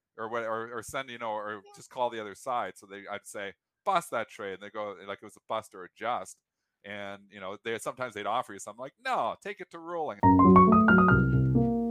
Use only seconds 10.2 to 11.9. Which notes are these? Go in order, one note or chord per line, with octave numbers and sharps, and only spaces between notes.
F#2 A#5
C6
F#3
C#6
A3 D#6
F#3 F6
D#6
C2 F6
C2
A#3